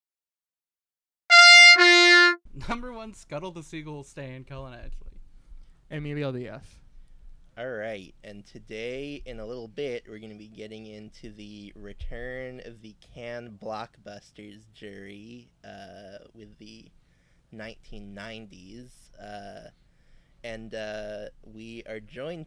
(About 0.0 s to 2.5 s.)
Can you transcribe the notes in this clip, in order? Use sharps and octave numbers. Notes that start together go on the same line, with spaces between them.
F5
F4